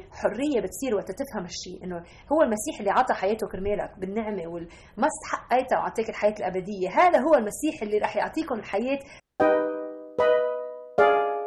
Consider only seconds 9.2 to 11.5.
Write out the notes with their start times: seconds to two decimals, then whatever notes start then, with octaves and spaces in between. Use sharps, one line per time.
9.40 D#4 G4 B4 D#5 G5
10.19 B4 D#5 B5
10.98 G#4 D5 F5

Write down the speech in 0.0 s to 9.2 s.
حرية بتصير وقت تفهم الشيء إنه هو المسيح اللي عطى حياته كرمالك بالنعمة وما استحقيتها وعطيك الحياة الأبدية. هذا هو المسيح اللي راح يعطيكم الحياة